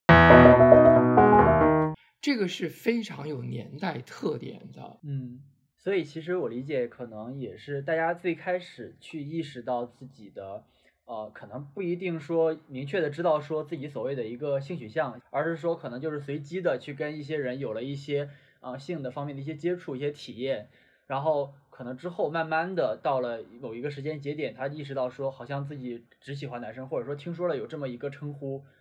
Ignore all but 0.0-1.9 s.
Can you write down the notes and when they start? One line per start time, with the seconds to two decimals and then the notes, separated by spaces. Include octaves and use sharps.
0.09 E2
0.30 B2 D#5
0.45 D#5
0.53 B2
0.60 E5
0.72 D#4 D#5
0.85 E5
0.96 B2
1.17 G#3 F#5
1.32 G#5
1.39 D#2
1.47 E5
1.61 D#3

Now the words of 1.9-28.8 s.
这个是非常有年代特点的。嗯，所以其实我理解，可能也是大家最开始去意识到自己的，呃，可能不一定说明确的知道说自己所谓的一个性取向，而是说可能就是随机的去跟一些人有了一些呃性的方面的一些接触、一些体验，然后可能之后慢慢的到了某一个时间节点，他意识到说好像自己只喜欢男生，或者说听说了有这么一个称呼。